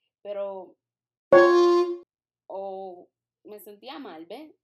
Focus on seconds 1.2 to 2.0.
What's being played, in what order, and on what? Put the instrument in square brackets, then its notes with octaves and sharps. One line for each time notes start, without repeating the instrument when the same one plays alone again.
[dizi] F4 [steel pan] C#5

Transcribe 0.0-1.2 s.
pero